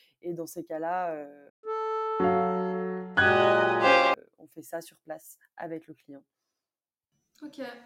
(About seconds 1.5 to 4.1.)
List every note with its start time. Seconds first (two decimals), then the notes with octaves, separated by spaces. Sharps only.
1.66 A4
2.20 F#3 F5
3.17 A#2 F#3 G#3 G4 D#5 F#6 G#6
3.81 C#4 F4 G4 C5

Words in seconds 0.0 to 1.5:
et dans ces cas-là,